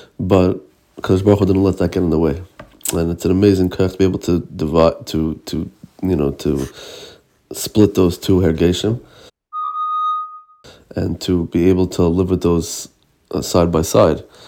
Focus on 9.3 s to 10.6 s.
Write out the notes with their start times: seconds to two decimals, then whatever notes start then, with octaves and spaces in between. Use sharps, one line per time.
9.53 D#6
9.62 D6
9.71 D#6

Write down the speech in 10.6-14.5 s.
and to be able to live with those uh, side by side,